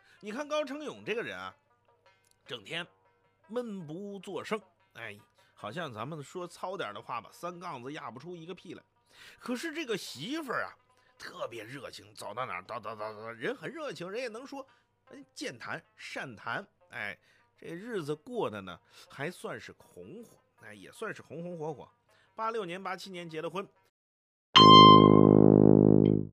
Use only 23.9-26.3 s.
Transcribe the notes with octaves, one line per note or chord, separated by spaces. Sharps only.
G#1 C6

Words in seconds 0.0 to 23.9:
你看高成勇这个人啊，整天闷不作声，哎。好像咱们说糙点的话吧，三杠子压不出一个屁来。可是这个媳妇儿啊，特别热情，走到哪儿叨叨叨叨，人很热情，人也能说，健谈善谈，哎，这日子过得呢还算是红火，哎，也算是红红火火。八六年、八七年结的婚，